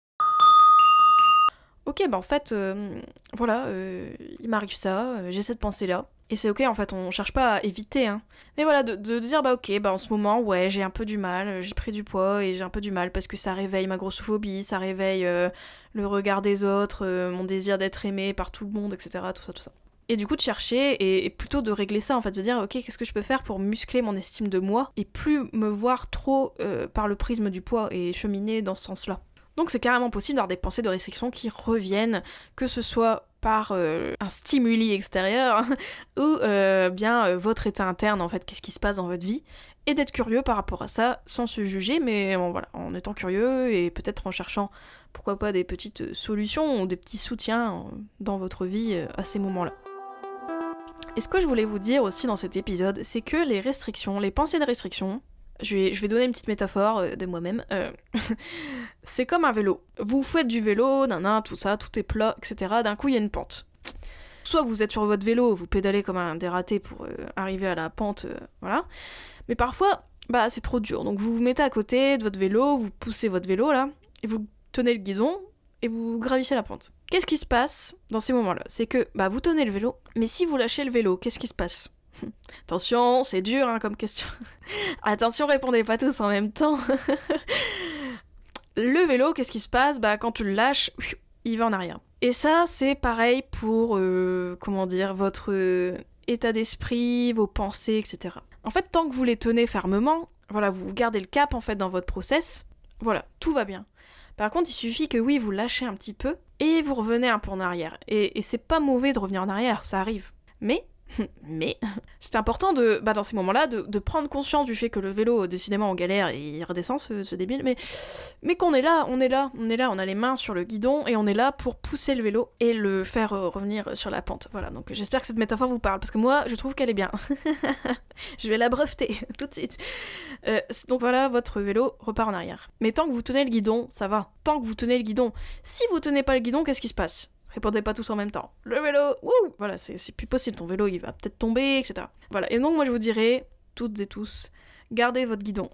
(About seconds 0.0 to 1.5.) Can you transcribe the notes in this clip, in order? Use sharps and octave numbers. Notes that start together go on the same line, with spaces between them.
D#6
D#6
D#6
F7
D#6
F7